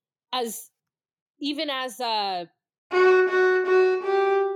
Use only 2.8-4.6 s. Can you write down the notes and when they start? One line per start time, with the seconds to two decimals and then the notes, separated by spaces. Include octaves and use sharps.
2.93 F#4
3.30 F#4
3.67 F#4
4.04 G4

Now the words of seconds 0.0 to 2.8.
As even as uh